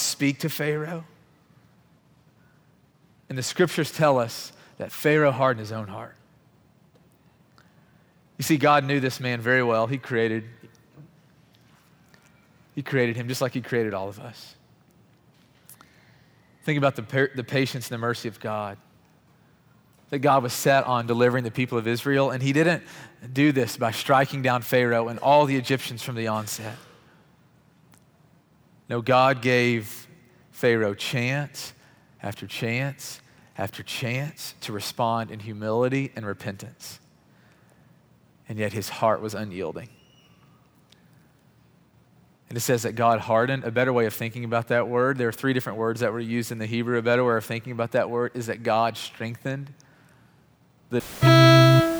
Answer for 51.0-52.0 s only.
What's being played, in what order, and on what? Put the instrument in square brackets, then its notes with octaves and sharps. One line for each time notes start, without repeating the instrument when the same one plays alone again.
[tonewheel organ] C3 [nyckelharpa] E4